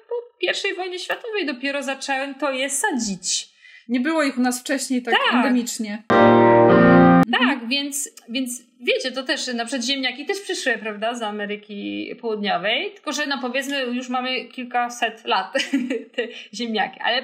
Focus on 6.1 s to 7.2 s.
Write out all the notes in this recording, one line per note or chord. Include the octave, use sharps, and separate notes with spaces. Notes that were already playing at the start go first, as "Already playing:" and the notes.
Already playing: A#2 G3 A#3 D#4 G4 C5
F3 C4 G4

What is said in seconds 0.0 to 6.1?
po pierwszej wojnie światowej dopiero zacząłem to je sadzić. Nie było ich u nas wcześniej tak, tak endemicznie.